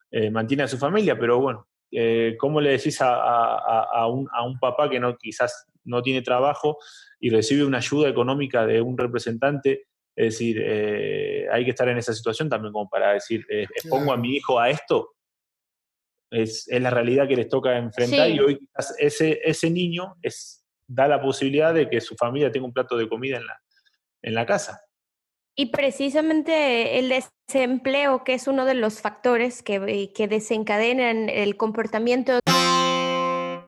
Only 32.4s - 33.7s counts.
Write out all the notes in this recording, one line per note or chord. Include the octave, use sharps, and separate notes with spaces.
F3 C4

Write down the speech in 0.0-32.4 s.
mantienen a su familia, pero bueno, ¿cómo le decís a, un, a un papá que no quizás no tiene trabajo y recibe una ayuda económica de un representante? Es decir, hay que estar en esa situación también como para decir, expongo a mi hijo a esto, es, la realidad que les toca enfrentar y hoy ese, ese niño es, da la posibilidad de que su familia tenga un plato de comida en la, en la casa. Y precisamente el desempleo, que es uno de los factores que, que desencadenan el comportamiento